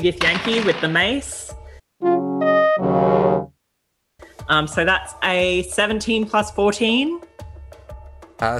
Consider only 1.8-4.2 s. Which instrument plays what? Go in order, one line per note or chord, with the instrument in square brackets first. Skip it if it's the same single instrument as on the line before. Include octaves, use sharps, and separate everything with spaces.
[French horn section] C#3 F#3 C#4 F4
D#5
D#2 C#3 F#3